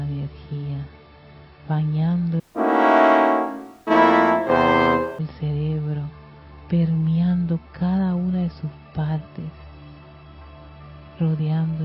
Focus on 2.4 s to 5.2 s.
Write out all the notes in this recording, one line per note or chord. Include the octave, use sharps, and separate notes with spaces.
A3 A#3 C#4 D#4 E4 F#4
F2 A3 A#3 E4
E2 C3 C5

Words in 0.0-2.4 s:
energía, bañando